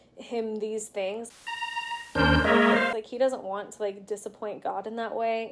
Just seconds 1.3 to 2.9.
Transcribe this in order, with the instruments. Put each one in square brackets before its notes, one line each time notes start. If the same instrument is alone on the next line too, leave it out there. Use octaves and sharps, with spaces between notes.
[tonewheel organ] A#5
D#2 C#4 D4 A#4 C5 G6
G#3 A#3 A#4 C#5 D#5 E5
C5 F5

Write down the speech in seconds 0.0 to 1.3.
him these things.